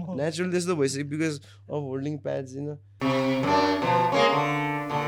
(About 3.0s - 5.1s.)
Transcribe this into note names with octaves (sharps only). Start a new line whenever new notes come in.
C3
F#2 D4
B2 F3
G#3 A#3 C#4
D3
A#2 D3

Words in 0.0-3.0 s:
नेचुरल त्यस्तो भइसक्यो बिकज अफ होल्डिङ प्याड्स होइन